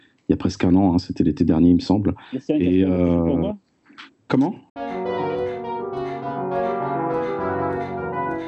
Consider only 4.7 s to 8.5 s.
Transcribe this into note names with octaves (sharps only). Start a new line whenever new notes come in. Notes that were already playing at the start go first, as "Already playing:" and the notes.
A#3 C#4
F#3
G2 B4
D3 A#4
B2 B4
A#3
B2 A#4
G3
C#3 F#4
A#3
C#3 B3
F#3
A#3 C#4
G3
C#3 D4
E3
B3 E4
G3
F#2 E4
F#4
C#3 E4
A#3 F#4
F#3
E2 A#4
C#3 B4
E4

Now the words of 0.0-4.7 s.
il y a presque un an, hein, c'était l'été dernier, il me semble. La série Et, comment?